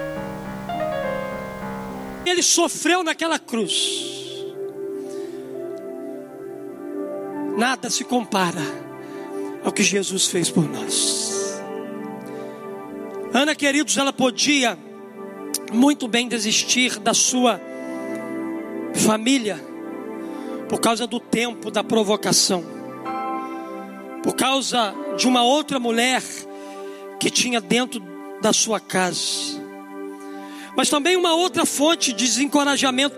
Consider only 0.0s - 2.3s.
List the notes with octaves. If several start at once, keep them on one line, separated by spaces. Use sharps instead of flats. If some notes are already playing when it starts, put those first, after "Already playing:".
Already playing: D#3 C#5
C2
C2
D#3 F5
D#5
C#5
C2 C5
C2
C2
C3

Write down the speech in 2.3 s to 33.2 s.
ele sofreu naquela cruz. Nada se compara ao que Jesus fez por nós. Ana, queridos, ela podia muito bem desistir da sua família por causa do tempo da provocação, por causa de uma outra mulher que tinha dentro da sua casa. Mas também uma outra fonte de desencorajamento